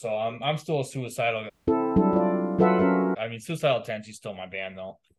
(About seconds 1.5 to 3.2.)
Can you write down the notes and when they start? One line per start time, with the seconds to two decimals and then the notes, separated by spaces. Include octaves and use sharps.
1.67 C4 E4 A4
1.96 F#3 G3 D4 E4 A4
2.13 F4 D5
2.58 F#3 F4 A4 B4 E5 F#5
2.79 C#4 F#4 A#4 E5